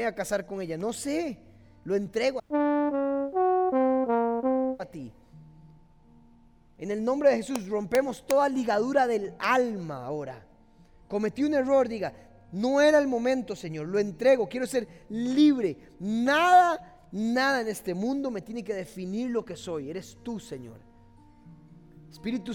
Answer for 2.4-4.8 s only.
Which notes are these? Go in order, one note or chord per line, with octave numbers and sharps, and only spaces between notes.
D4
C#4
F#4
C4
A#3
C4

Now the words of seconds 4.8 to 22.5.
a ti. En el nombre de Jesús rompemos toda ligadura del alma ahora. Cometí un error, diga, no era el momento, Señor, lo entrego, quiero ser libre. Nada, nada en este mundo me tiene que definir lo que soy. Eres tú, Señor. Espíritu